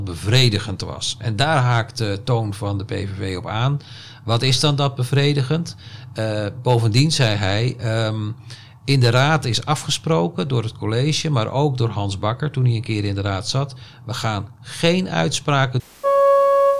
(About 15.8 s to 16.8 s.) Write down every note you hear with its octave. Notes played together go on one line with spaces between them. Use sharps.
C#5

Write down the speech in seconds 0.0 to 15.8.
bevredigend was. En daar haakte Toon van de PVV op aan. Wat is dan dat bevredigend? Bovendien zei hij. Um, in de raad is afgesproken door het college, maar ook door Hans Bakker toen hij een keer in de raad zat. We gaan geen uitspraken